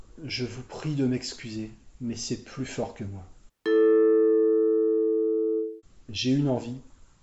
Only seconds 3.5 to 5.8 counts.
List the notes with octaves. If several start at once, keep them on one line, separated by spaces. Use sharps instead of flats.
E4 A4